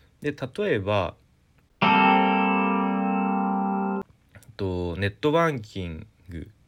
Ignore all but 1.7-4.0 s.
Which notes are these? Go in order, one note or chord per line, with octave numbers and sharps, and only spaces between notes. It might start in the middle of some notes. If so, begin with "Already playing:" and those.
G3 A#3 C4 A4